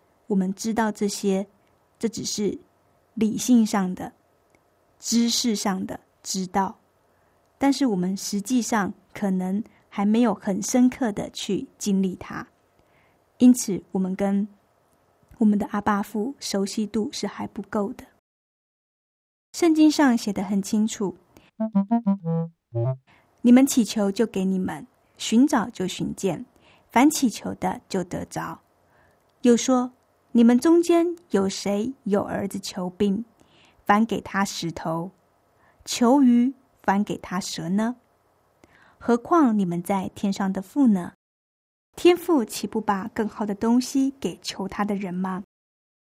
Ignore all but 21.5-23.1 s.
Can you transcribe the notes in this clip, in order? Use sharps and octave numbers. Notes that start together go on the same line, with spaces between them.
A3
G3
A#3
G3
E3
A#2
C3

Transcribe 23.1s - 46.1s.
你们祈求就给你们，寻找就寻见，凡祈求的就得着。又说：你们中间有谁有儿子求病，反给他石头？求鱼，反给他蛇呢？何况你们在天上的父呢？天父岂不把更好的东西给求他的人吗？